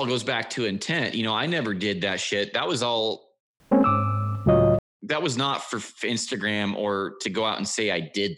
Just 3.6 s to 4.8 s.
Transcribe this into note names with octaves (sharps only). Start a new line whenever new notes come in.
G#3 A#3 C4 C#4 C#5 G#5
G#2 D6 E6
C#2 A2 F#3 F4 C#5 D#5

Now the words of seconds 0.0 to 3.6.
goes back to intent. You know, I never did that shit. That was all